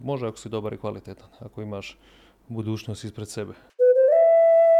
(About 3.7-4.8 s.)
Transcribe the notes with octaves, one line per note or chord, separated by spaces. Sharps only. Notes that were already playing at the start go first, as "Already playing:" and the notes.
B4
C5
D5
E5